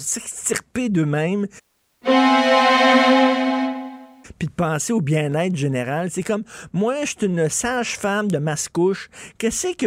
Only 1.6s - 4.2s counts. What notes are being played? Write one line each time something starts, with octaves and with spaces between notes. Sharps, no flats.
B3 C4 C5 E5 F#5 G#5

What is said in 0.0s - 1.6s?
s'extirper d'eux-mêmes